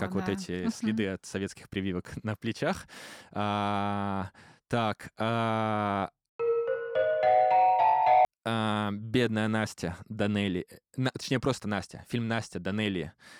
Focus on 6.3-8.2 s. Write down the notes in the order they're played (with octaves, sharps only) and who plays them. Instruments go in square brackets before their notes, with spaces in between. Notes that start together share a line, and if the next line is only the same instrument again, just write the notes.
[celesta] A#4
C5
C5 D#5
D#5 F#5
F#5 A#5
F5 A5
D#5 F#5